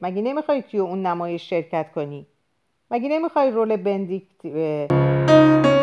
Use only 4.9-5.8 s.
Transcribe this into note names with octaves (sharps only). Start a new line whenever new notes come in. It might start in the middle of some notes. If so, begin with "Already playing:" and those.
Already playing: C#2 C#3 F3
D#4
C#4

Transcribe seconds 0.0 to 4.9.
مگه نمی‌خوای توی اون نمایش شرکت کنی؟ مگه نمی‌خوای رول بندیکت